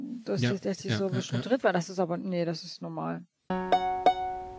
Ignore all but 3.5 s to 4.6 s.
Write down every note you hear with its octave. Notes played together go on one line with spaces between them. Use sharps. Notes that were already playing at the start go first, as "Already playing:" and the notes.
Already playing: F#3 C#4
F#5
F#5